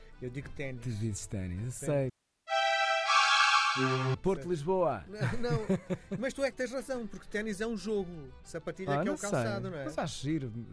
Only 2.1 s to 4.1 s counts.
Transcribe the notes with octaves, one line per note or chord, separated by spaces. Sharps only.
E5 G5
G#5 C#6 D6 E6 F6 G6
C3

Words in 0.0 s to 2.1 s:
Eu digo ténis. Tu dizes ténis, sei.